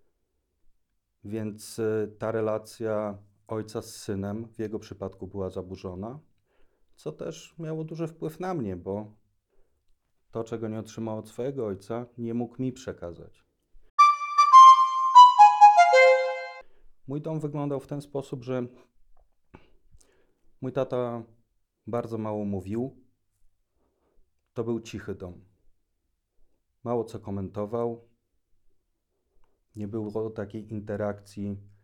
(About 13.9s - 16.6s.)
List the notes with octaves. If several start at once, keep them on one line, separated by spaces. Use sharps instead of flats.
D6
D6
C6
B5
G#5
G#5
F5
C5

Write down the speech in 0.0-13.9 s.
Więc y, ta relacja ojca z synem w jego przypadku była zaburzona, co też miało duży wpływ na mnie, bo to, czego nie otrzymał od swojego ojca, nie mógł mi przekazać.